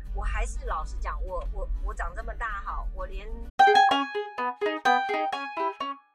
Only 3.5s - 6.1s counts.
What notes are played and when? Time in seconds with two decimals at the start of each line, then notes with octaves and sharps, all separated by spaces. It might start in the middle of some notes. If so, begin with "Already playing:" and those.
3.59 G5
3.67 G#4
3.75 G#5
3.91 C#4 G#5
4.15 G#4
4.38 B3
4.61 D#4 G#4
4.85 B3 G5
5.09 D#4 G#4
5.33 C#4 G#5
5.57 E4 G4
5.80 C#4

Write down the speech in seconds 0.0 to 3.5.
我还是老实讲，我我我长这么大哈，我连